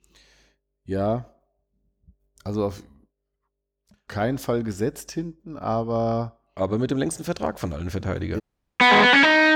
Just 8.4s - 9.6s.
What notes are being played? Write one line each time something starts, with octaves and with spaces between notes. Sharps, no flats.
B3
G#3
B3
C#4
D#4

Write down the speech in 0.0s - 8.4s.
Ja. Also auf keinen Fall gesetzt hinten, aber Aber mit dem längsten Vertrag von allen Verteidigern.